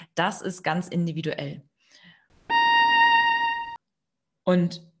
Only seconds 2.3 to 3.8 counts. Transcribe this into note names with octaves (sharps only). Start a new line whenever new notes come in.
A#5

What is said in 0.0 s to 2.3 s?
das ist ganz individuell.